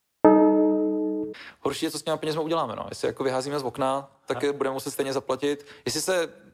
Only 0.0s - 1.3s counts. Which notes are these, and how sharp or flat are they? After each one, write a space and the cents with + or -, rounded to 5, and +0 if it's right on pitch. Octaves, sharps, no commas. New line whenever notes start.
G3 +0 D#4 +0 A4 -30